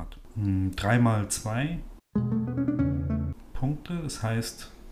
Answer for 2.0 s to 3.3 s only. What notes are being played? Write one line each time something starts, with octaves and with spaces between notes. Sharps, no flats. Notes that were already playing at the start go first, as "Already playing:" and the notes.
E2 B2 G#3
A3
B3
C#4
D4
E2 C#3 C#4
A3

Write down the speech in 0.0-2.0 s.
hat. Hm, Dreimal zwei